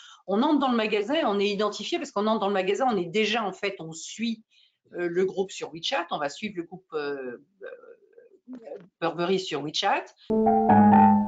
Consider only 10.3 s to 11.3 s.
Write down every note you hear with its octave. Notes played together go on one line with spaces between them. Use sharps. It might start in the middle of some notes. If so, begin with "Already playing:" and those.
Already playing: A3
F5 G5
G#2 F#5 G#5
G5 A5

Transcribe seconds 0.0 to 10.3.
On entre dans le magasin, on est identifié parce qu'on entre dans le magasin, on est déjà, en fait, on suit euh, le groupe sur WeChat, on va suivre le groupe euh, euh, Burberry sur WeChat.